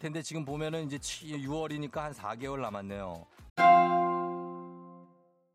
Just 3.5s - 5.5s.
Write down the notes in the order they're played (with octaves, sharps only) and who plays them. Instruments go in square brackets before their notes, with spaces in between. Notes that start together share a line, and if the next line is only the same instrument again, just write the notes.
[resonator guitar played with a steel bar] F3 C4 F4 F5